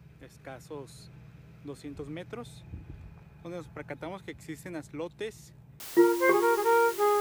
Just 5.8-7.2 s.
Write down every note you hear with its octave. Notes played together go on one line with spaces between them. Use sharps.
F4 A#4
C5
G4 G#4
A#4
G#4
A#4
G#4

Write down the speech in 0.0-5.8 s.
escasos 200 metros, donde nos percatamos que existen aslotes